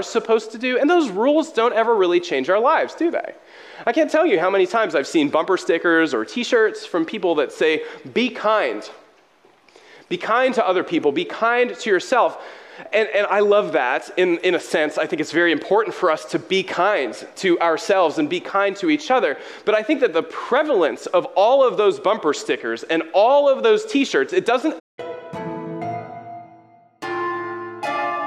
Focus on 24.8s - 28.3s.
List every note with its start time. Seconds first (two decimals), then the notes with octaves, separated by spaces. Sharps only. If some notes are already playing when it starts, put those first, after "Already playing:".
24.99 B4 E5
25.33 E3 A3 B3 E4
25.82 A#2 B3 F5
27.02 A2 F4 G5
27.83 D4 F4 D5 E5 F5 G#5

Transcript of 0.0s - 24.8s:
supposed to do. And those rules don't ever really change our lives, do they? I can't tell you how many times I've seen bumper stickers or t shirts from people that say, be kind be kind to other people, be kind to yourself. And, and I love that in, in a sense. I think it's very important for us to be kind to ourselves and be kind to each other. But I think that the prevalence of all of those bumper stickers and all of those t shirts, it doesn't